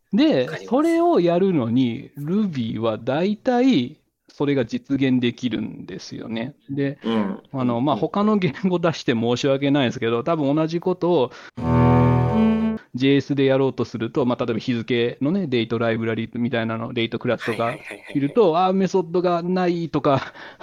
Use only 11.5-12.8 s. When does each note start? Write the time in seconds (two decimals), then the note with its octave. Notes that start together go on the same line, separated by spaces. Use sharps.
11.61 E2 B2
12.33 A3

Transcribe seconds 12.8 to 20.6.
JS でやろうとすると、まあ、例えば日付のね、デートライブラリみたいなの、デートクラスとか いると、ああ、メソッドがないとか、